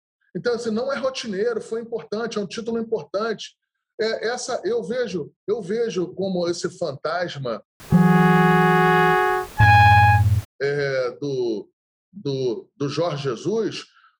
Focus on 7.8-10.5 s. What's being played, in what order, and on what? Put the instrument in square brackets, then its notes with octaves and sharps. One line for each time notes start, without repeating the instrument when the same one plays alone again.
[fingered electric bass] E3 F#3 [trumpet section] F#4 G#4
[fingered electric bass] F#2 A2 [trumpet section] G#5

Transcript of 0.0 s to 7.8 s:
Então, assim, não é rotineiro, foi importante, é um título importante. É, essa eu vejo, eu vejo como esse fantasma